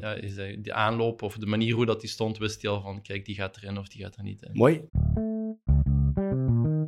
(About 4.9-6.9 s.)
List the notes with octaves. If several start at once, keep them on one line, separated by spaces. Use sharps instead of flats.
D1
A3
C#2
C#2
G3
C3
A#2
D#3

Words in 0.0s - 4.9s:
Ja, hij zei, die aanloop of de manier hoe dat hij stond, wist hij al van, kijk, die gaat erin of die gaat er niet in. Mooi.